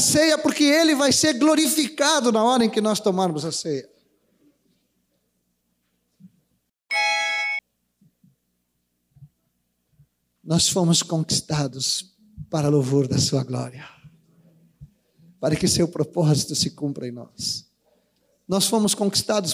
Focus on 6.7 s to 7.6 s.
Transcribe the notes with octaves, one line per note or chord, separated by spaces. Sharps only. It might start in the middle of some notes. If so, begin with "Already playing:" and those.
E5 G#5 C#7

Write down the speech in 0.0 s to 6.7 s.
ceia porque ele vai ser glorificado na hora em que nós tomarmos a ceia.